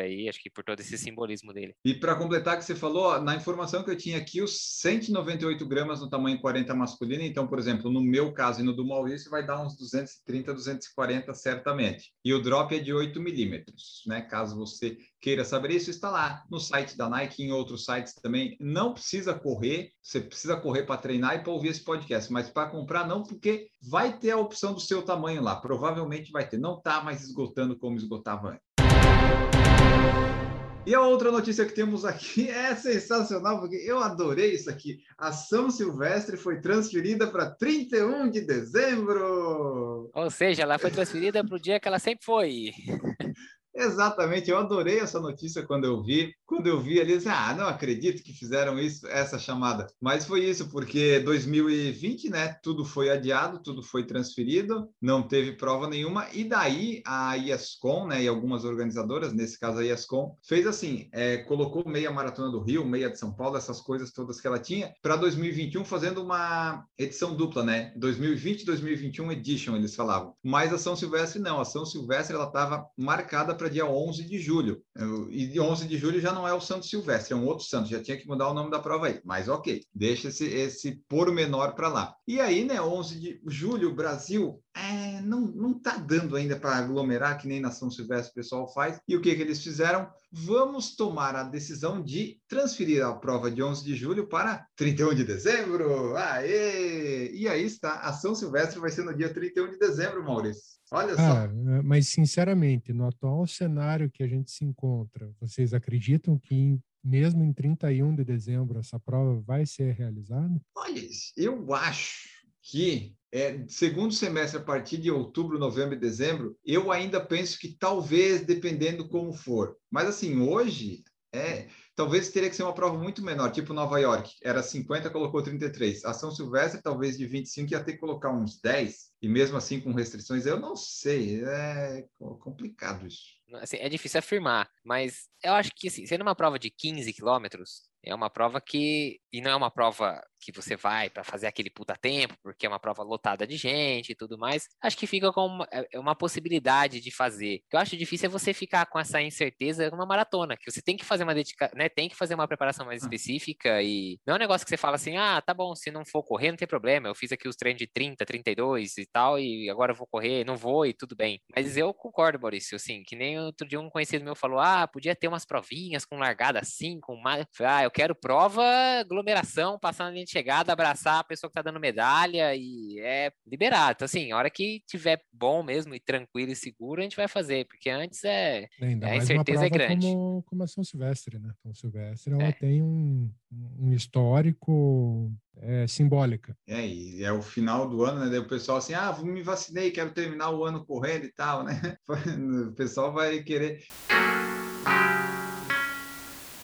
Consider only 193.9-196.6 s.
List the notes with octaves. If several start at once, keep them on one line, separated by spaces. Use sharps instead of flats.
F#3 A3 A#3 C#4 F#4 G#4
C#3 F#3 G#3 C#4 G4
C#4